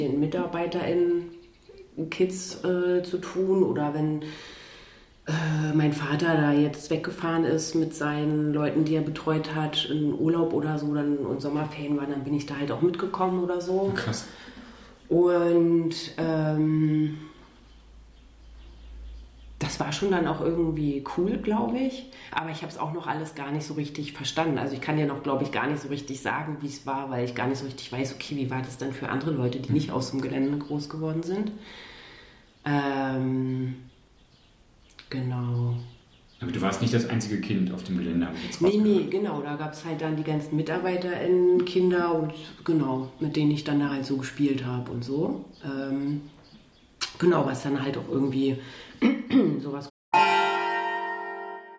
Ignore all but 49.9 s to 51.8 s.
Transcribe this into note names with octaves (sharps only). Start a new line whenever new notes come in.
G3 A3 F4 A5 A#5